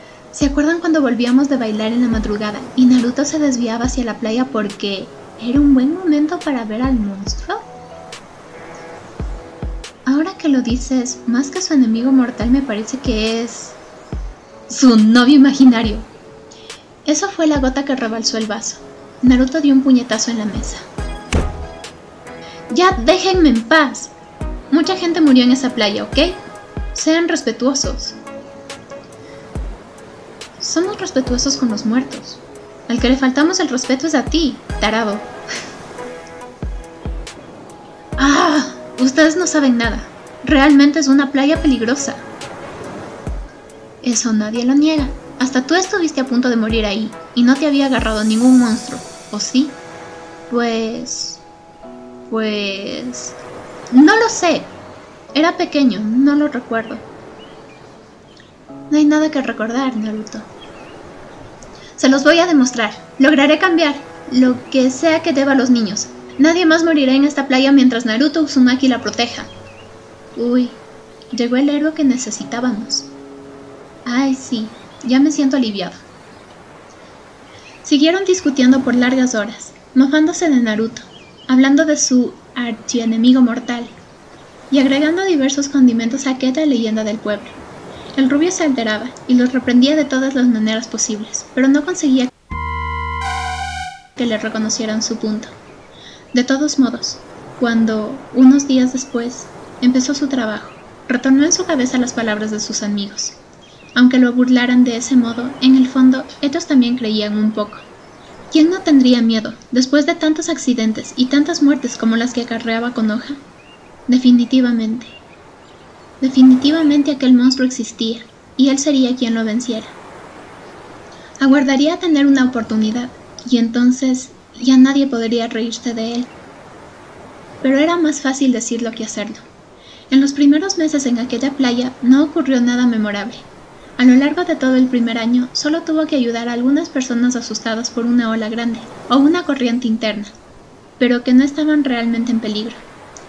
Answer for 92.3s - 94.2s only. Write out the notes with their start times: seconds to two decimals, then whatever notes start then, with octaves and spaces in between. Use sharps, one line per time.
92.51 D#2 A#4 B5 C6
93.21 F#5 G5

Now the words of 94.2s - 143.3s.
que le reconocieran su punto. De todos modos, cuando, unos días después, empezó su trabajo, retornó en su cabeza las palabras de sus amigos. Aunque lo burlaran de ese modo, en el fondo ellos también creían un poco. ¿Quién no tendría miedo después de tantos accidentes y tantas muertes como las que acarreaba Konoha? Definitivamente. Definitivamente aquel monstruo existía, y él sería quien lo venciera. Aguardaría tener una oportunidad, y entonces ya nadie podría reírse de él. Pero era más fácil decirlo que hacerlo. En los primeros meses en aquella playa no ocurrió nada memorable, a lo largo de todo el primer año, solo tuvo que ayudar a algunas personas asustadas por una ola grande o una corriente interna, pero que no estaban realmente en peligro.